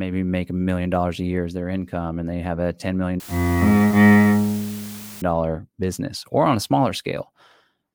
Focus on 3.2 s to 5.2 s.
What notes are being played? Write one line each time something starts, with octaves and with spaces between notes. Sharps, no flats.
F2
G#2
G#2